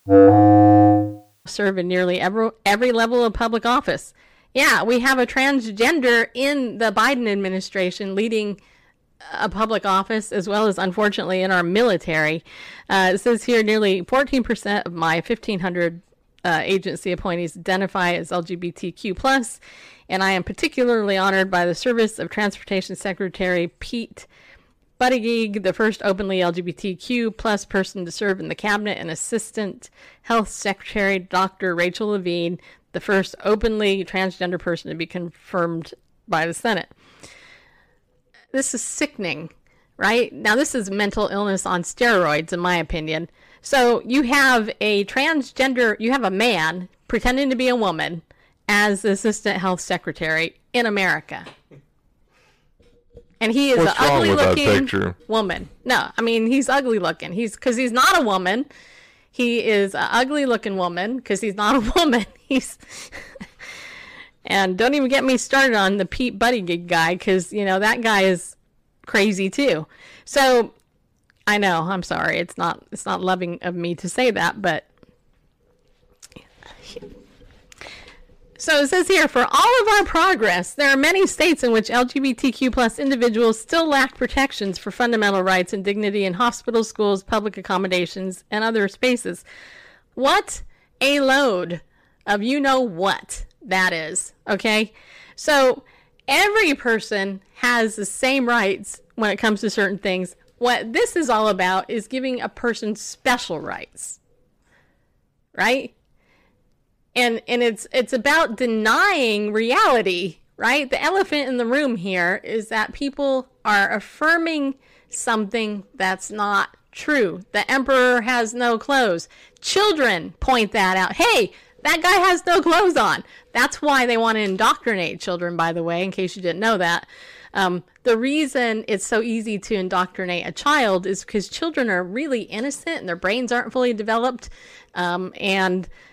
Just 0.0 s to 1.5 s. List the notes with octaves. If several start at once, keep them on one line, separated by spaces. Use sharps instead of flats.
G2
G#2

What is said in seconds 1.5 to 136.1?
serve in nearly every every level of public office. Yeah, we have a transgender in the Biden administration leading a public office as well as unfortunately in our military. Uh, it says here nearly 14% of my 1500 uh, agency appointees identify as LGBTQ plus, and I am particularly honored by the service of Transportation Secretary Pete Buttigieg, the first openly LGBTQ plus person to serve in the cabinet, and Assistant Health Secretary Dr. Rachel Levine, the first openly transgender person to be confirmed by the Senate this is sickening, right? Now, this is mental illness on steroids, in my opinion. So, you have a transgender, you have a man pretending to be a woman as the assistant health secretary in America. And he is an ugly looking woman. No, I mean, he's ugly looking. He's because he's not a woman. He is an ugly looking woman because he's not a woman. He's and don't even get me started on the Pete Buttigieg guy because you know that guy is crazy too. So I know I'm sorry. It's not it's not loving of me to say that, but so it says here for all of our progress, there are many states in which LGBTQ plus individuals still lack protections for fundamental rights and dignity in hospitals, schools, public accommodations, and other spaces. What a load of you know what that is. Okay. So every person has the same rights when it comes to certain things. What this is all about is giving a person special rights. Right? And and it's it's about denying reality, right? The elephant in the room here is that people are affirming something that's not true. The emperor has no clothes. Children point that out. Hey, that guy has no clothes on. That's why they want to indoctrinate children, by the way, in case you didn't know that. Um, the reason it's so easy to indoctrinate a child is because children are really innocent and their brains aren't fully developed. Um, and